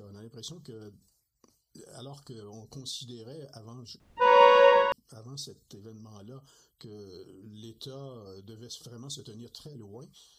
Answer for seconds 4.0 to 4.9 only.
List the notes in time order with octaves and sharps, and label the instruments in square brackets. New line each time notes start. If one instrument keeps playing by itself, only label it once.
[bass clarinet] B4 [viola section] C#5 A#5